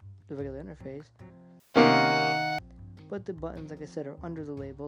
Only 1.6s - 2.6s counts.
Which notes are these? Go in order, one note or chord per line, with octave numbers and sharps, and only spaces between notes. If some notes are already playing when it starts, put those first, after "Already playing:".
C3 D#3 A#3 C#4 A#4 F5 F#5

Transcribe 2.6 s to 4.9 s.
But the buttons like i said are under the label.